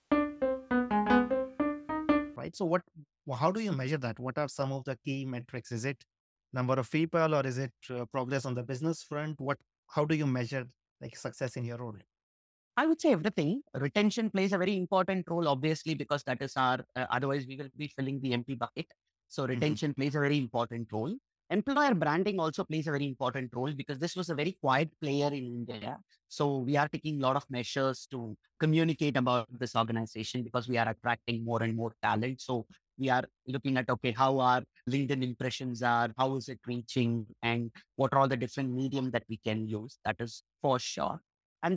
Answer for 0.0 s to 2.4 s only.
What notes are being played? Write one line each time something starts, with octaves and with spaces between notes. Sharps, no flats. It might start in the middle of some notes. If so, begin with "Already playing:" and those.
D4
C4
B3
G#3
G#3
B3
C4
D4
D#4
D4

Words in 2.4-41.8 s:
Right. So, what? How do you measure that? What are some of the key metrics? Is it number of people, or is it uh, progress on the business front? What? How do you measure like success in your role? I would say everything. Retention plays a very important role, obviously, because that is our, uh, otherwise, we will be filling the empty bucket. So, mm-hmm. retention mm-hmm. plays a very important role. Employer branding also plays a very important role because this was a very quiet player in India. So, we are taking a lot of measures to communicate about this organization because we are attracting more and more talent. So, we are looking at okay, how our LinkedIn impressions are, how is it reaching, and what are all the different medium that we can use. That is for sure. And